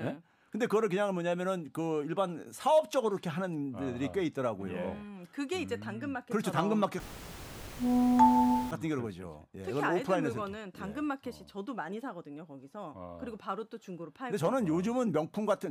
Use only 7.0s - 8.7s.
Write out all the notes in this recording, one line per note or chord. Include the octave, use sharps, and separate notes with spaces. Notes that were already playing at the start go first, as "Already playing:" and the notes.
B3
A5